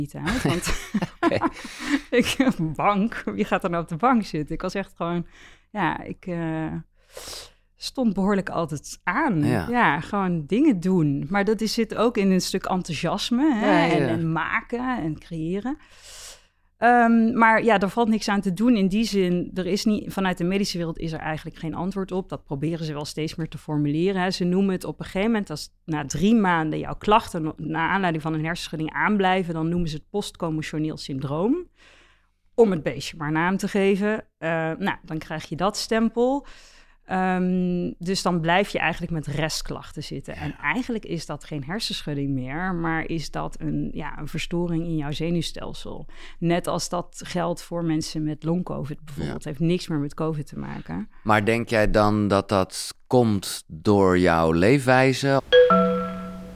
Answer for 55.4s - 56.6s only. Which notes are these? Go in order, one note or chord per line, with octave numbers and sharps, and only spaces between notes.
B4
F#3